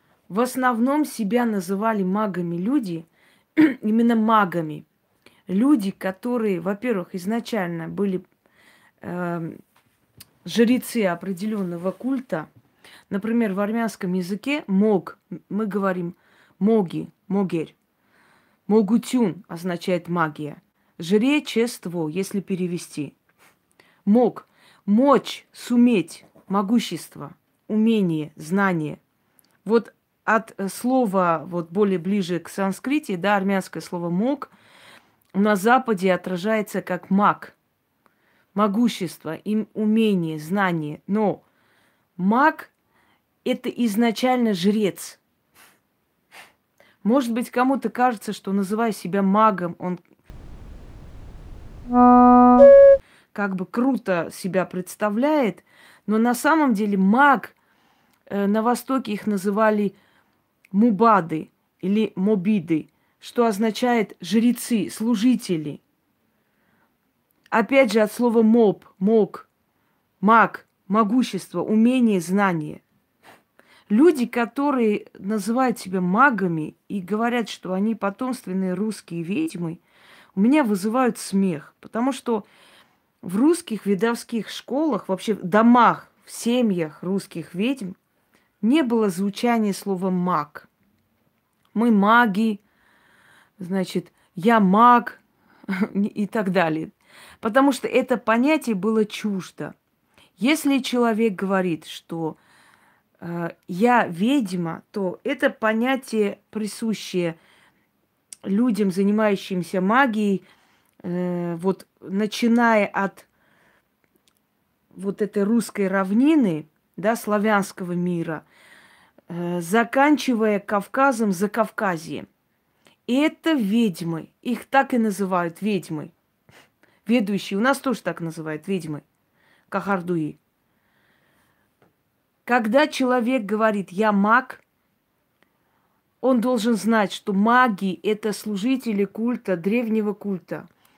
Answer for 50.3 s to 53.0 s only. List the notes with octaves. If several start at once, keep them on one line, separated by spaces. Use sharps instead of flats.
B3
C#5